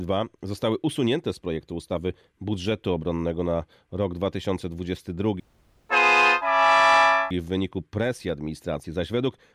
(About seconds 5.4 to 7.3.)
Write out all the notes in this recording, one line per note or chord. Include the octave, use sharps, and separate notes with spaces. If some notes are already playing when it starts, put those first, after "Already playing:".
B3 F4 G#4 C5 A5 D#6
C#4 E5 G#5 A5 B5 D6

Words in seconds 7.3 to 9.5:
w wyniku presji administracji. Zaś według